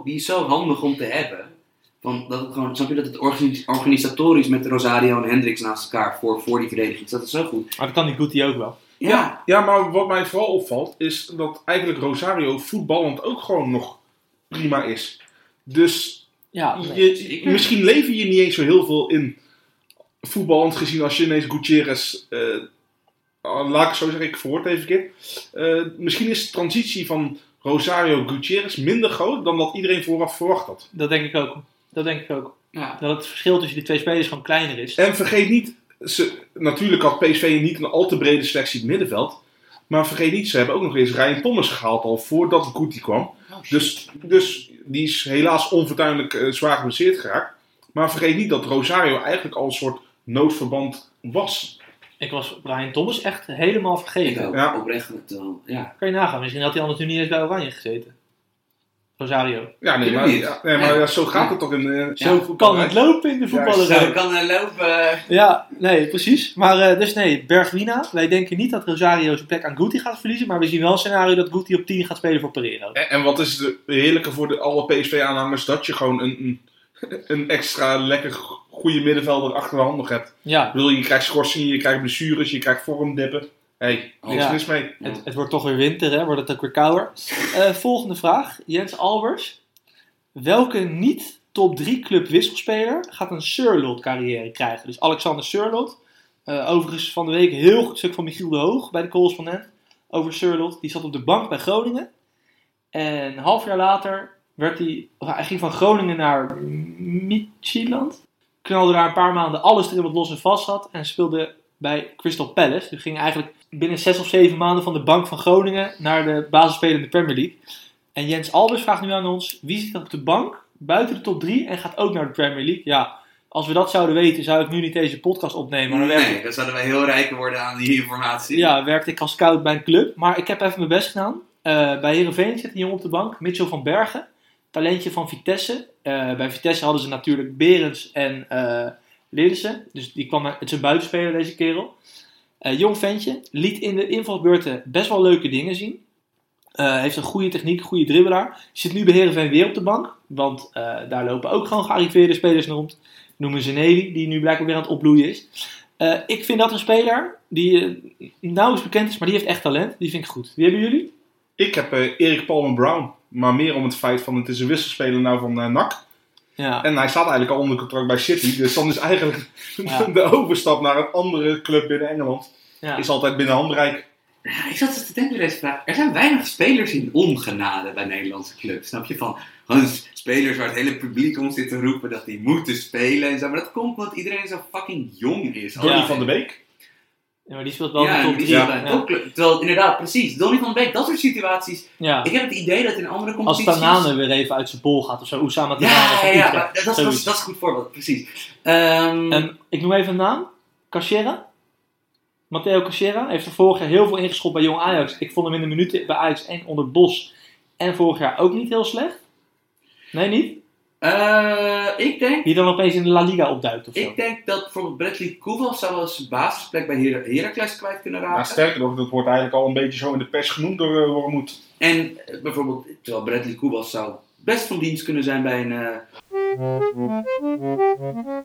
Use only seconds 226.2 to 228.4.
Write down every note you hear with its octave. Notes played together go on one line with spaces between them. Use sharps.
G4
C3
G#4
B2
A3
C5
D4
C#3
G4
C#3
A#3
C#4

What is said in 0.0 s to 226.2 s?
die is zo handig om te hebben. Van dat het gewoon, snap je dat het organis- organisatorisch met Rosario en Hendricks naast elkaar voor, voor die verdediging, dat is zo goed. Maar dat kan die Guti ook wel. Ja, Ja, maar wat mij vooral opvalt is dat eigenlijk Rosario voetballend ook gewoon nog prima is. Dus Ja, je, zeker. misschien lever je niet eens zo heel veel in voetballend gezien als je ineens Gutierrez, eh, laat ik zo zeggen, ik verwoord het even een keer. Eh, misschien is de transitie van Rosario Gutierrez minder groot dan dat iedereen vooraf verwacht had. Dat denk ik ook. Dat denk ik ook. ja. Dat het verschil tussen die twee spelers gewoon kleiner is. En vergeet niet, ze, natuurlijk had PSV niet een al te brede selectie in het middenveld. Maar vergeet niet, ze hebben ook nog eens Ryan Thomas gehaald al voordat Guti kwam. Dus, dus die is helaas onfortuinlijk eh, zwaar geblesseerd geraakt. Maar vergeet niet dat Rosario eigenlijk al een soort noodverband was. Ik was Brian Thomas echt helemaal vergeten. ook, Ja. oprecht met, eh, ja. Kan je nagaan, misschien had hij anders nu niet eens bij Oranje gezeten. Rosario. Ja, nee, maar, ja, nee, maar ja, zo gaat het toch in eh Zo voetbal, kan het lopen in de voetballerij. Zo kan hij lopen. Ja, nee, precies. Maar eh, dus nee, Bergwina. Wij denken niet dat Rosario zijn plek aan Guti gaat verliezen. Maar we zien wel een scenario dat Guti op 10 gaat spelen voor Pereiro. En, en wat is de heerlijke voor de, alle PSV-aanhangers dat je gewoon een, een, een extra lekker goede middenvelder achter de hand nog hebt. Ja, bedoel, je krijgt schorsingen, je krijgt blessures, je krijgt vormdippen. Hé, hey, niks Ja. mis mee. het, het wordt toch weer winter, hè? Wordt het ook weer kouder. Eh, volgende vraag. Jens Albers. Welke niet top 3 club wisselspeler gaat een Surlot carrière krijgen? Dus Alexander Surlot. Eh, overigens van de week heel goed stuk van Michiel de Hoog bij de correspondent over Surlot. Die zat op de bank bij Groningen. En een half jaar later werd hij, hij ging van Groningen naar Midtjylland. Knalde daar een paar maanden alles erin wat los en vast had. En speelde bij Crystal Palace. Dus ging eigenlijk binnen zes of zeven maanden van de bank van Groningen naar de basisspeler in de Premier League. En Jens Albers vraagt nu aan ons, wie zit op de bank buiten de top 3 en gaat ook naar de Premier League? Ja, als we dat zouden weten, zou ik nu niet deze podcast opnemen. Maar dan Nee, dan zouden wij heel rijk worden aan die informatie. ja, werkte ik als scout bij een club. Maar ik heb even mijn best gedaan. Eh, bij Heerenveen zit een jongen op de bank, Mitchell van Bergen. Talentje van Vitesse. Eh, bij Vitesse hadden ze natuurlijk Berends en Lidsen. Dus die kwam, het is een buitenspeler deze kerel. Eh, jong ventje. Liet in de invalsbeurten best wel leuke dingen zien. Heeft een goede techniek, goede dribbelaar. Zit nu bij Heerenveen weer op de bank. Want daar lopen ook gewoon gearriveerde spelers rond. Noemen ze Nelly, die nu blijkbaar weer aan het opbloeien is. Ik vind dat een speler die nauwelijks bekend is, maar die heeft echt talent. Die vind ik goed. Wie hebben jullie? Ik heb Erik Palmer Brown. Maar meer om het feit van het is een wisselspeler nou van eh, NAC. Ja, En hij staat eigenlijk al onder contract bij City. Dus dan is eigenlijk Ja. de overstap naar een andere club binnen Engeland. ja. Is altijd binnen handbereik. Ja, ik zat eens te denken bij deze vraag. Er zijn weinig spelers in ongenade bij Nederlandse clubs. Snap je? Van gewoon spelers waar het hele publiek om zit te roepen dat die moeten spelen en zo. Maar dat komt omdat iedereen zo fucking jong is. Donny Ja. van der Beek. Ja, maar die speelt wel ja, de top die 3. zit bij een topclub. Terwijl inderdaad, precies. Donny van Beek, dat soort situaties. Ja. Ik heb het idee dat in andere Als competities... Tanane weer even uit zijn bol gaat of zo. Oesama Tanane Ja, ja, dat, is- dat, dat is een goed voorbeeld, precies. Ehm, ik noem even een naam. Cachera. Matteo Cachera heeft er vorig jaar heel veel ingeschopt bij Jong Ajax. Ik vond hem in de minuten bij Ajax en onder Bos. En vorig jaar ook niet heel slecht. Nee, niet? Eh, ik denk Die dan opeens in de La Liga opduikt of zo. Ik denk dat bijvoorbeeld Bradley Koeval zou wel zijn basisplek bij Her Heracles kwijt kunnen raken. Ja, sterker nog, dat wordt eigenlijk al een beetje zo in de pers genoemd door uh, Wormoed. En eh, bijvoorbeeld, terwijl Bradley Koeval zou best van dienst kunnen zijn bij een,